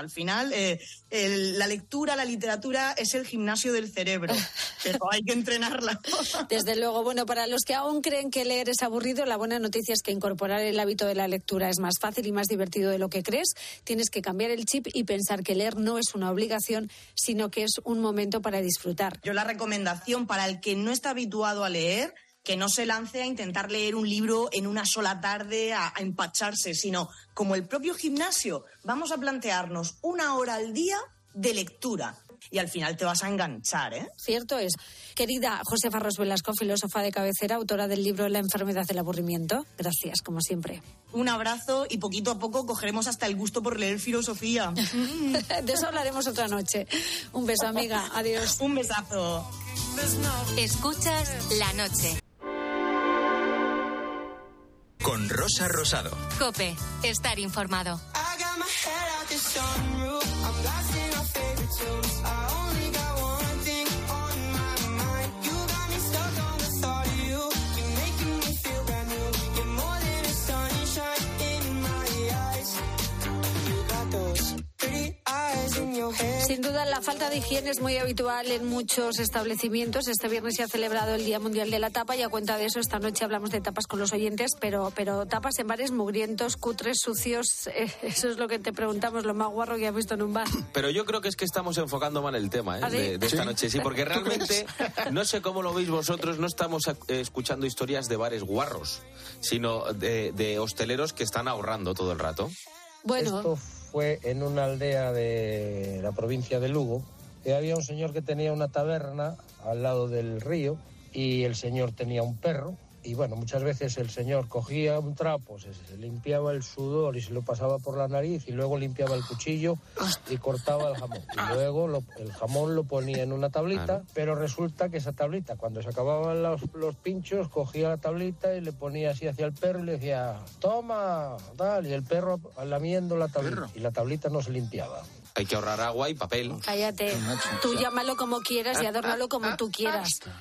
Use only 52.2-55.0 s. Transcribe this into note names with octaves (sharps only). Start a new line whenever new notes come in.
A#3 D4 F4 G4 C5 F#5